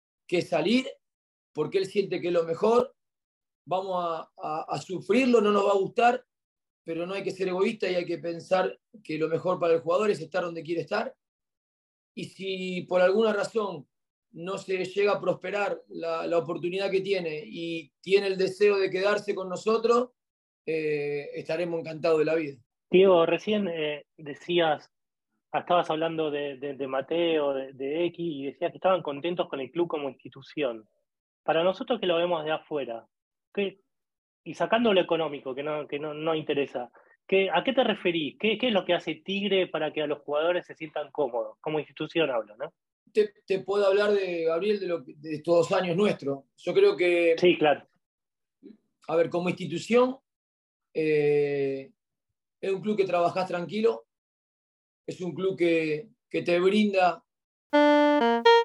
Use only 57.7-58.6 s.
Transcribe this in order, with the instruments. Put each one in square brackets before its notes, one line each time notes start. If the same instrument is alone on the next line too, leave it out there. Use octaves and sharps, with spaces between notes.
[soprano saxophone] D4
A#3
A#4